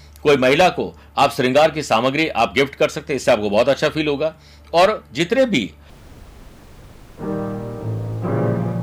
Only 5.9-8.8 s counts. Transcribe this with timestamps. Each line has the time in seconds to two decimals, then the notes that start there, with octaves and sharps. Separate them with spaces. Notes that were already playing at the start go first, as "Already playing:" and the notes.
7.18 A#2 D#3 G3
7.78 A1
8.23 A#2 C#3 E3 F3 G3